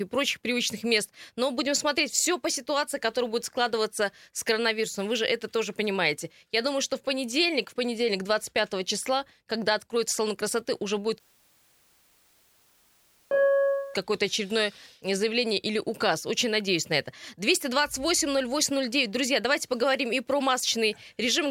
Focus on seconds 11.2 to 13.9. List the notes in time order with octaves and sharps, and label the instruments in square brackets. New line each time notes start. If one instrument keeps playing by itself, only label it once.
[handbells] C#5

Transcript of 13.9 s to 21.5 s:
какое-то очередное заявление или указ. Очень надеюсь на это. 228-08-09. Друзья, давайте поговорим и про масочный режим.